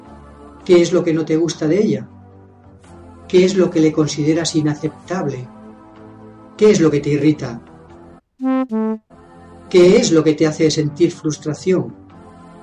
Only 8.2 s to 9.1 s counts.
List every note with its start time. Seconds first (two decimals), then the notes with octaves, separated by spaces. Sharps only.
8.41 C4
8.71 A3